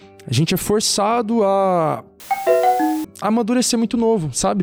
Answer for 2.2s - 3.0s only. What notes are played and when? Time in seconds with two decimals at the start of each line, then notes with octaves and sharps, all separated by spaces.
2.31 G5
2.47 F#4 B4 E5
2.63 F#5
2.79 D#4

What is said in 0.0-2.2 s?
A gente é forçado a